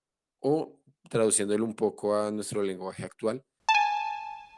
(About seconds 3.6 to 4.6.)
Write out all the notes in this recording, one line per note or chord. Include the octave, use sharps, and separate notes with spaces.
A5
G#5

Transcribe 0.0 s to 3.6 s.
o traduciéndolo un poco a nuestro lenguaje actual,